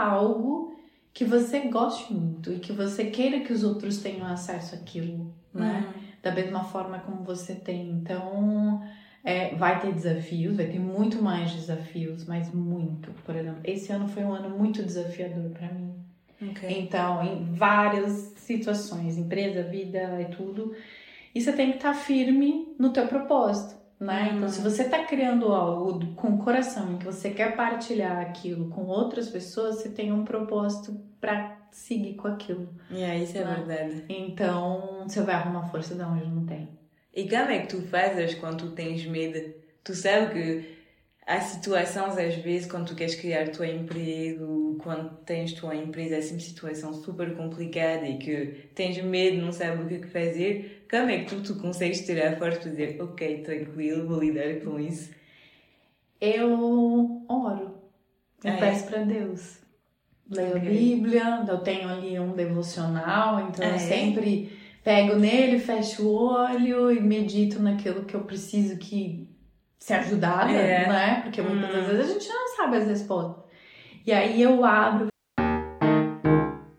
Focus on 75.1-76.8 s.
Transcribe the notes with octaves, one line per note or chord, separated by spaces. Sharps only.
D#2
D#3 A3 D#4 A4
C#2 D#3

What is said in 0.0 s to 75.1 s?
algo que você goste muito e que você queira que os outros tenham acesso àquilo, né? Da mesma forma como você tem. Então, é, vai ter desafios, vai ter muito mais desafios, mas muito. Por exemplo, esse ano foi um ano muito desafiador pra mim. Ok. Então, em várias situações, empresa, vida e tudo, e você tem que estar firme no teu propósito, né? Hum. Então, se você está criando algo com o coração e que você quer partilhar aquilo com outras pessoas, você tem um propósito para seguir com aquilo. Yeah, isso é Não. verdade. Então, você vai arrumar força de onde não tem. E como é que tu fazes quando tu tens medo? Tu sabes que há situações, às vezes, quando tu queres criar tua emprego, quando tens tua empresa, é sempre situação super complicada e que tens medo, não sabes o que é fazer. Como é que tu, tu consegues tirar a força para dizer, ok, tranquilo, vou lidar com isso? Eu oro. Eu Ah, é? peço para Deus. Leio Ok. a Bíblia, eu tenho ali um devocional, então Ah, eu é? sempre pego nele, fecho o olho e medito naquilo que eu preciso que ser ajudada, É. né? Porque muitas Hum. vezes a gente não sabe as respostas. E aí eu abro